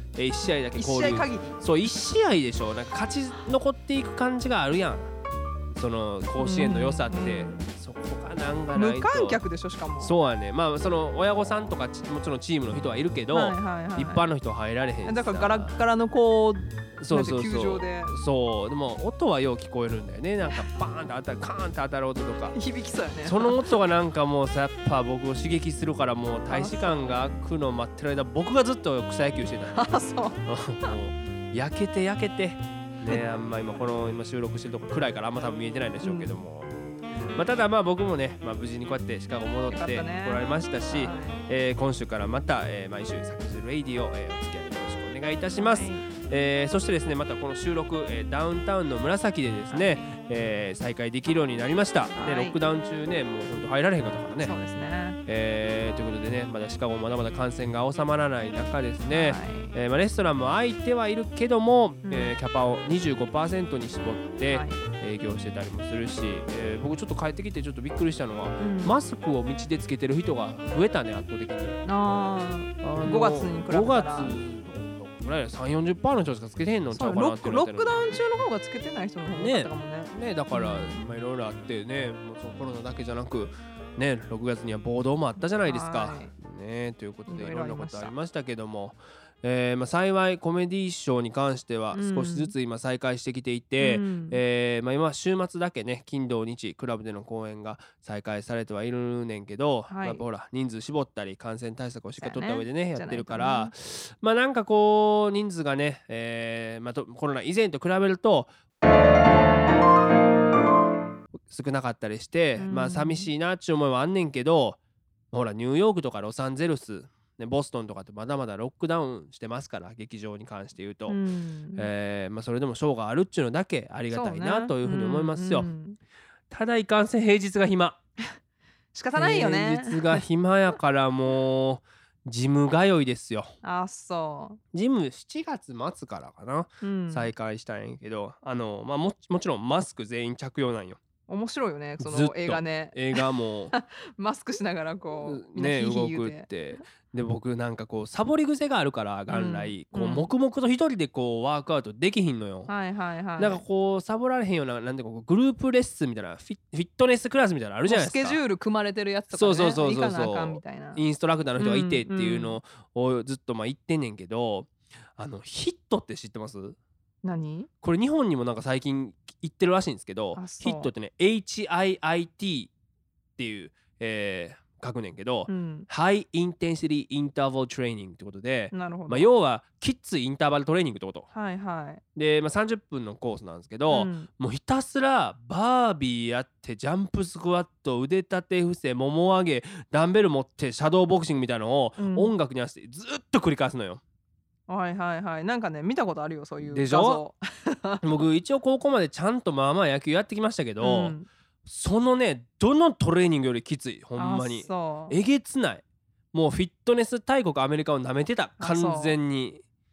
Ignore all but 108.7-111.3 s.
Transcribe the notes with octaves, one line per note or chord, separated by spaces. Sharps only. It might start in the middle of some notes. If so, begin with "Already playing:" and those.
D#2 D3 F3 A3 D#5
D5
D#5
F5
D#2 D3 F3 A3 A5
A#2 F3 A#3 D#4 A#5
C6
D#6
A#2 F3 A#3 D#4
A2 F3 A3 D4 D6
C6